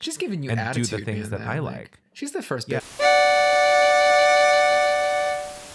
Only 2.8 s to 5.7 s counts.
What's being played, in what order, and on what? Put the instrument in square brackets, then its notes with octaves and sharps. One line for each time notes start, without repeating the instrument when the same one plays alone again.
[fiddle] D5 F#5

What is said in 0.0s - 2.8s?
she's giving you And do attitude. the things man, that I then. like. She's the first Yeah.